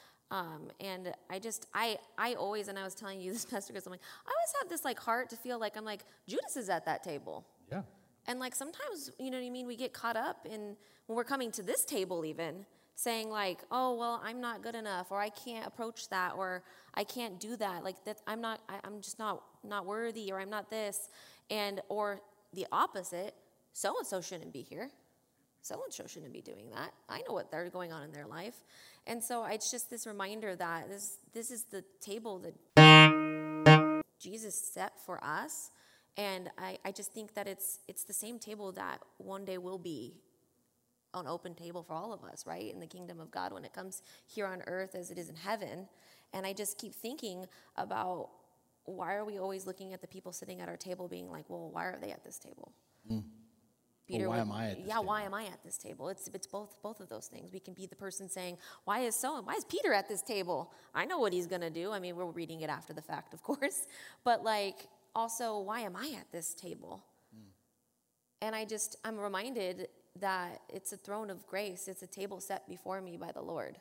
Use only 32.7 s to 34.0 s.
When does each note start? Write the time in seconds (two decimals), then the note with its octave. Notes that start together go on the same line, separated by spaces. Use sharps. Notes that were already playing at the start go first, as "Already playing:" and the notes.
32.77 D#3
33.66 D#3